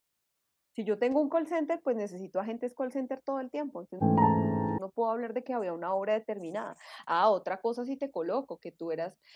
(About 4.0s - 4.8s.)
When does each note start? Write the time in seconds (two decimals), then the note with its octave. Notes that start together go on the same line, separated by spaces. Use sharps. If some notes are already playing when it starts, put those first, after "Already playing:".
Already playing: G#2 E3 A3 C#4 G5 G#5
4.17 A#5
4.22 A5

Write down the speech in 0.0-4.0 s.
si yo tengo un call center, pues necesito agentes call center todo el tiempo, entonces